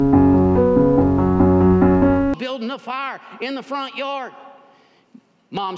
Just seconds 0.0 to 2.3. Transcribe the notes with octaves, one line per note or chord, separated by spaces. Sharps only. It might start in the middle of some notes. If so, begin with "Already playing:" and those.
Already playing: C#3
F#2
F#3
B3
C#3
F#2
F#3
F#2
F#3
F#2
C#4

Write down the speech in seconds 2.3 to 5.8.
building a fire in the front yard. Mom